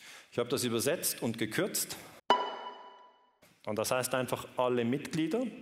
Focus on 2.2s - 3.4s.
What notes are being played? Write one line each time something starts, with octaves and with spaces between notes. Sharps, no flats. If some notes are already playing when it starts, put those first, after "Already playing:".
B5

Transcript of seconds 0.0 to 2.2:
Ich habe das übersetzt und gekürzt